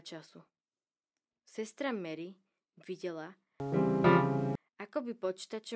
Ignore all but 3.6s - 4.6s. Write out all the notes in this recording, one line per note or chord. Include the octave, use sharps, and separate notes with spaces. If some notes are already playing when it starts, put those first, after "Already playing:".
Already playing: C#3
E3 G3 C4
C#3 F3 G3